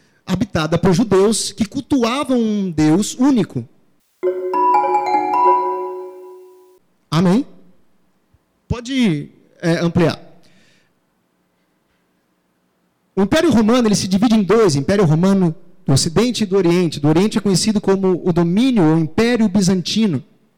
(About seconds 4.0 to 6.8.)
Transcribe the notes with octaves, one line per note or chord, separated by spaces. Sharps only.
F#4 C#5
D#4 B5
G#5
F#4 C#5
G#5
F#5
D#4 G#5
B5
F#4 C#5